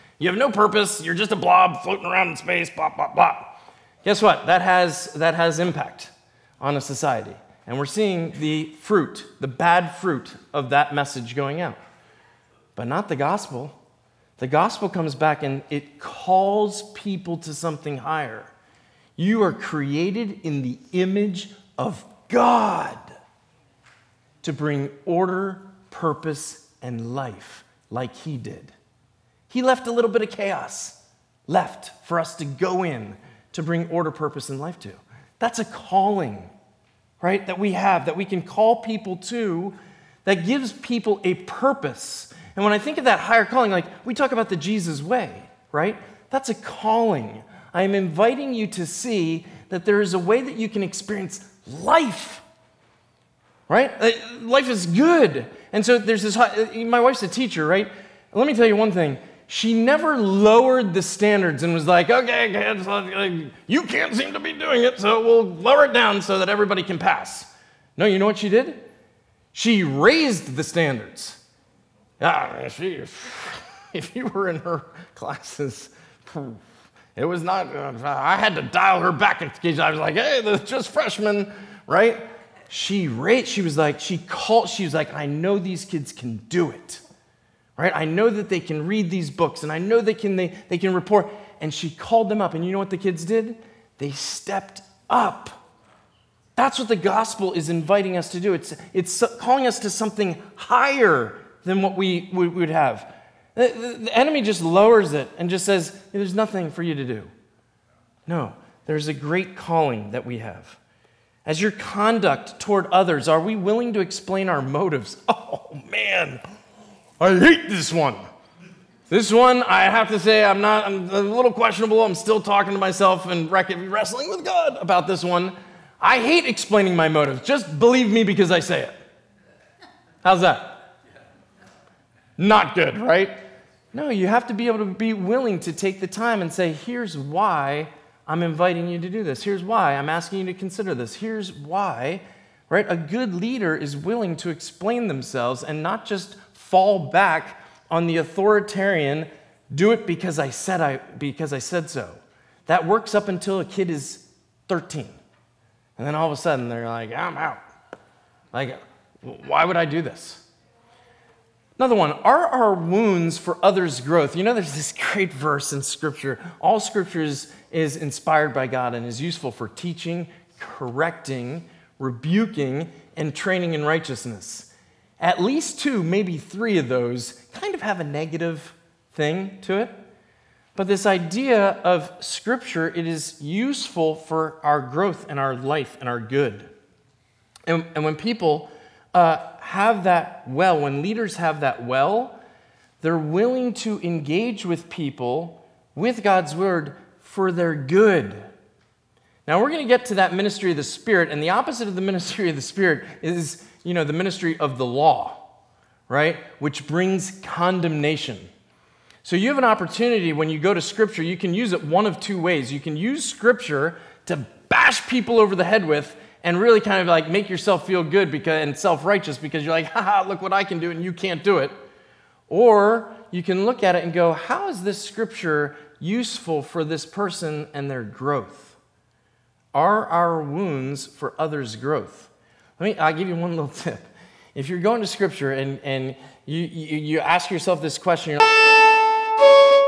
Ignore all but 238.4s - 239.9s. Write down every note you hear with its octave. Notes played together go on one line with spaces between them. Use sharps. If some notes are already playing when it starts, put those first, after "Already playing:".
Already playing: A4
C#5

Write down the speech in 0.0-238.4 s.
You have no purpose. You're just a blob floating around in space, blah, blah, blah. Guess what? That has, that has impact on a society. And we're seeing the fruit, the bad fruit of that message going out. But not the gospel. The gospel comes back and it calls people to something higher. You are created in the image of God to bring order, purpose, and life like He did. He left a little bit of chaos left for us to go in to bring order, purpose, and life to. That's a calling right, that we have, that we can call people to, that gives people a purpose. And when I think of that higher calling, like we talk about the Jesus way, right? That's a calling. I am inviting you to see that there is a way that you can experience life, right? Uh, life is good. And so there's this, my wife's a teacher, right? Let me tell you one thing she never lowered the standards and was like, okay, kids, you can't seem to be doing it, so we'll lower it down so that everybody can pass. No, you know what she did? She raised the standards. Ah, she, if you were in her classes, it was not, uh, I had to dial her back I was like, hey, they're just freshmen, right? She raised, she was like, she called, she was like, I know these kids can do it right? I know that they can read these books and I know they can, they, they can report. And she called them up. And you know what the kids did? They stepped up. That's what the gospel is inviting us to do. It's, it's calling us to something higher than what we, we would have. The, enemy just lowers it and just says, There's nothing for you to do. No, there's a great calling that we have. As your conduct toward others, are we willing to explain our motives? Oh, man. I hate this one. This one, I have to say, I'm not, I'm a little questionable. I'm still talking to myself and wrestling with God about this one. I hate explaining my motives. Just believe me because I say it. How's that? Not good, right? No, you have to be able to be willing to take the time and say, here's why I'm inviting you to do this. Here's why I'm asking you to consider this. Here's why, right? A good leader is willing to explain themselves and not just fall back on the authoritarian, do it because I said I because I said so. That works up until a kid is 13. And then all of a sudden they're like, I'm out. Like, why would I do this? Another one, are our wounds for others' growth? You know, there's this great verse in Scripture. All Scripture is, is inspired by God and is useful for teaching, correcting, rebuking, and training in righteousness. At least two, maybe three of those kind of have a negative thing to it. But this idea of Scripture, it is useful for our growth and our life and our good. And, and when people uh, have that well, when leaders have that well, they're willing to engage with people with God's word for their good. Now we're going to get to that ministry of the Spirit, and the opposite of the ministry of the Spirit is, you know, the ministry of the law, right? Which brings condemnation. So you have an opportunity when you go to Scripture, you can use it one of two ways. You can use Scripture to bash people over the head with and really kind of like make yourself feel good because, and self righteous because you're like, haha, look what I can do and you can't do it. Or you can look at it and go, how is this scripture useful for this person and their growth? Are our wounds for others' growth? Let me, I'll give you one little tip. If you're going to scripture and, and you, you, you ask yourself this question, you're